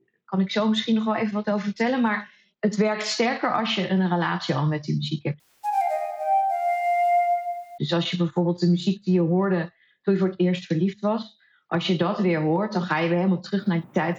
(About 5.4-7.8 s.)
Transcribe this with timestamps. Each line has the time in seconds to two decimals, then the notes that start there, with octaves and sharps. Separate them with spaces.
5.64 G#5
5.72 G5
5.81 F5
5.90 D#5
6.20 G5
6.50 F5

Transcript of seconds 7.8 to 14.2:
Dus als je bijvoorbeeld de muziek die je hoorde toen je voor het eerst verliefd was. Als je dat weer hoort, dan ga je weer helemaal terug naar die tijd.